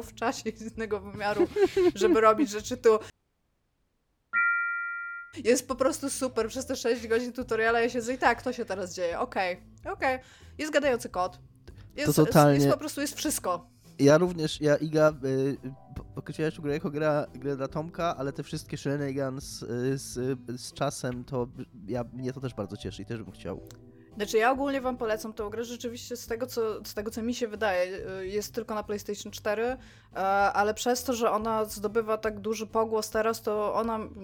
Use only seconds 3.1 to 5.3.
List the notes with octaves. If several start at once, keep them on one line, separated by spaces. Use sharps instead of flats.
F6 A#6 B6 D7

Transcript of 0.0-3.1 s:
w czasie z innego wymiaru, żeby robić rzeczy tu.